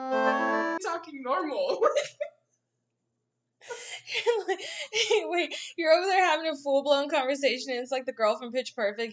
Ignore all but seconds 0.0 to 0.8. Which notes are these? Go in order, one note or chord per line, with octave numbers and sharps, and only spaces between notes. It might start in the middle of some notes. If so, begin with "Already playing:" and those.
Already playing: C4
A3 C5
D5
C#5
E4
D5